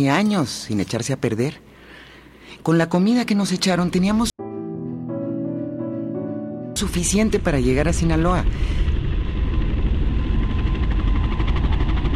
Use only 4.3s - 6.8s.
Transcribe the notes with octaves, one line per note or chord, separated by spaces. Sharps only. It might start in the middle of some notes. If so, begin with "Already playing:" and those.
A2 E4 G4
E3
B2
B2
A2 C#4 E4
E3
B2 D4
B2
A2 C#4 E4
E3
A2 D4 F#4
E3
B2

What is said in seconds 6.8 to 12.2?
suficiente para llegar a Sinaloa.